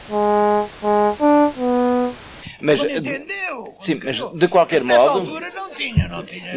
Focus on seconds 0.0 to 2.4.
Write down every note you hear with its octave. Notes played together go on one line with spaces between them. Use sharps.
G#3
G#3
D4
B3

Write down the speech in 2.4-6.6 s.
mas, entendeu, sim, mas de qualquer modo. altura não tinha, não tinha.